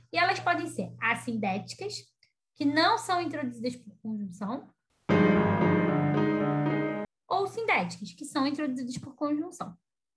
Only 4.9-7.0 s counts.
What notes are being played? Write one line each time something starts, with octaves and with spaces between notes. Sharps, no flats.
G2 F3 G#3 D#4
G#1
G2 F3 G#3 D#4
D3
G#3 D#4
D3
G#3 D#4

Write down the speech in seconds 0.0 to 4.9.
E elas podem ser assindéticas, que não são introduzidas por conjunção,